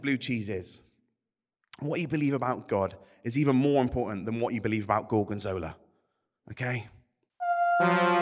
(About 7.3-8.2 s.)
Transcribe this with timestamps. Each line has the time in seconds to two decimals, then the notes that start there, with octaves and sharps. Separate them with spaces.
7.42 F5
7.80 F3 F#3